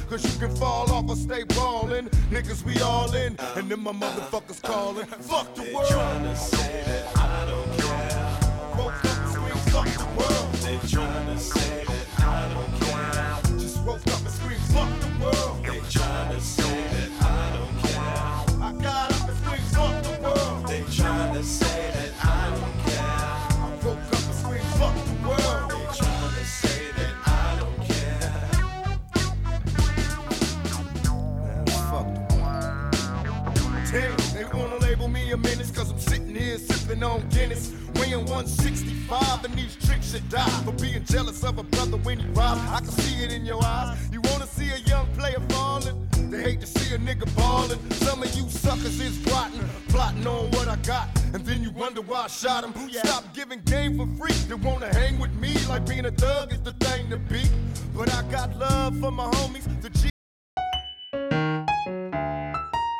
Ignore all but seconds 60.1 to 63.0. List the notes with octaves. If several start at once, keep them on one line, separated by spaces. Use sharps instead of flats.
F#5
F#7
C#4
D#3
G#5
F#3
D2
E6
A#5